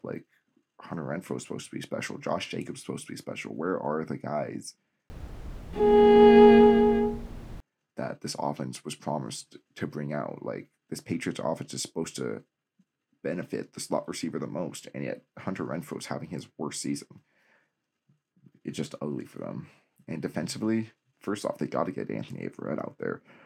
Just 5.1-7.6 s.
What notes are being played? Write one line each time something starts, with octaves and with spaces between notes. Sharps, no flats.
A#3 G#4